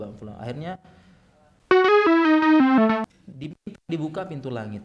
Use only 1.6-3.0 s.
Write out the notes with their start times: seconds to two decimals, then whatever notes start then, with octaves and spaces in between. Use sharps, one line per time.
1.71 F#4
1.84 F#4
1.88 G#4
2.06 E4
2.25 D#4
2.42 D#4
2.60 C4
2.78 A3
2.89 A3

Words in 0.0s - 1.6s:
Akhirnya